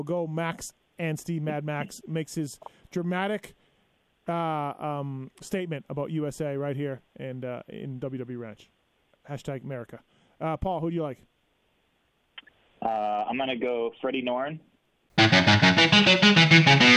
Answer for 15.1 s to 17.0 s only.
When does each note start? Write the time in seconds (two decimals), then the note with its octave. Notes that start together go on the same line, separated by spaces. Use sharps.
15.19 A2
15.33 F#2
15.48 G#2
15.63 F#2
15.78 E3
15.93 G#3
16.07 F#3
16.23 G#3
16.37 E3
16.51 E3
16.67 C#3
16.80 B2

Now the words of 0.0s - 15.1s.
go Max Anstey. Mad Max makes his dramatic uh, um, statement about USA right here and uh, in WW Ranch. Hashtag America. Uh, Paul, who do you like? Uh, I'm going to go Freddie Noren,